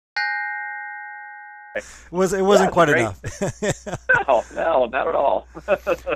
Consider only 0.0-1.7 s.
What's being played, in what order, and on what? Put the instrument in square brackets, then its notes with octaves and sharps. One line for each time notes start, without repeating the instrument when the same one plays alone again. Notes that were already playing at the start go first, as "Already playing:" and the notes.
[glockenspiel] G#5 F#6 G6 A#6 C7